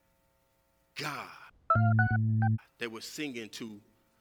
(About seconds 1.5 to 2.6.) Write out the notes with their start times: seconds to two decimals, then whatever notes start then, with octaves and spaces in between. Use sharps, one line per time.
1.70 E5
1.75 A2 F5
1.99 F#5
2.11 A2
2.42 G5